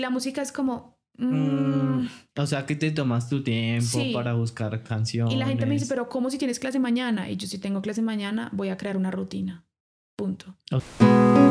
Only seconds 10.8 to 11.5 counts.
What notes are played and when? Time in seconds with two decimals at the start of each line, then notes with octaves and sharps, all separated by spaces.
11.00 B2 G#3 B3
11.35 C#4